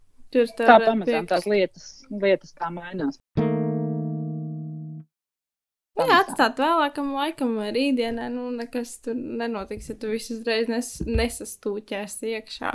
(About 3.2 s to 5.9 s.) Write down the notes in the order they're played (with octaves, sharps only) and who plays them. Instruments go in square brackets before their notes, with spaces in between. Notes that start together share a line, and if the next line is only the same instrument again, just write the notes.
[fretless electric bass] D#3 A3 A#3